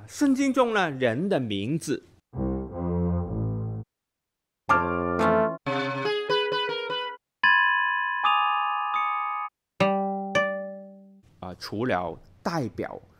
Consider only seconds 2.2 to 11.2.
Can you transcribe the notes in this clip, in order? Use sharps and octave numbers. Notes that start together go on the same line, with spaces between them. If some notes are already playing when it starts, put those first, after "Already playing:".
C2
F2
A1
F2 C5 C#5 A5 D6 F6
E3 A3 C#4 F4
C3
G#4
B4
B4
A#4
B4
B5 C6 G#6 A6 D#7 F#7
G#5 D6 D#6 D#7 F7
D#6 C#7
G3
D5